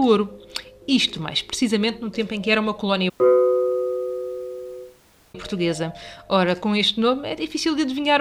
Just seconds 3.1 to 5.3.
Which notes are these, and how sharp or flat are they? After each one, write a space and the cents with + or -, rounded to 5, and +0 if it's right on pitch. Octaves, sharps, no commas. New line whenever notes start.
F#4 +0 B4 +30 D#6 +0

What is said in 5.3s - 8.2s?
portuguesa. Ora, com este nome é difícil de adivinhar